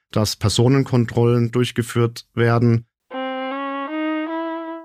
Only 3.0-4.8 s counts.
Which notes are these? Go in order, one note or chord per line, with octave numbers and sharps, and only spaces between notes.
C4
C#4
D#4
E4